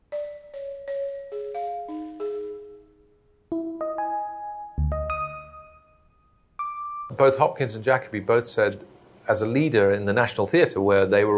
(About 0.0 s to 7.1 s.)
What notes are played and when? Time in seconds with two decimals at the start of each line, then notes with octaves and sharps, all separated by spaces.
0.12 D5
0.54 C#5
0.88 C#5
1.32 G#4
1.55 F5
1.89 D#4
2.20 G#4
3.52 E4
3.81 D#5
3.98 G#5
4.78 D2
4.92 D#5
5.10 D#6
6.59 D6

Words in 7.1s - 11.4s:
both Hopkins and Jacobi both said, as a leader in the National Theatre, where they were